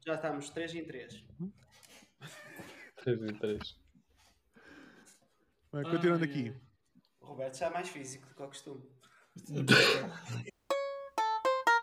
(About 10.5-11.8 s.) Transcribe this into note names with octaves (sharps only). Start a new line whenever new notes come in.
C#5
A4
C5
A#4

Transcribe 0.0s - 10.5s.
já estamos 3 em 3. 3 em 3. Continuando aqui. O Roberto já é mais físico do que ao costume.